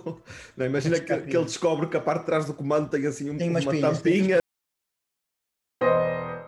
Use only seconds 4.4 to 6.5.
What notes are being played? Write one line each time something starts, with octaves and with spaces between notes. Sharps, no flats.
E1 B3 C5 D#5